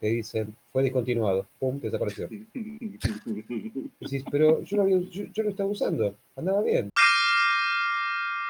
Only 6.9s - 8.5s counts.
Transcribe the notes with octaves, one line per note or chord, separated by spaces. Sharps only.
D6 F6 G6 A#6 C7 D#7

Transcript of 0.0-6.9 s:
te dicen, fue discontinuado, pum, desapareció. Y Decís, pero yo lo, había- yo, yo lo estaba usando, andaba bien.